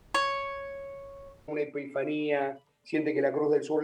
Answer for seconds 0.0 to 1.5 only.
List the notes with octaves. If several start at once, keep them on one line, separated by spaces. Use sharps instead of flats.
C#5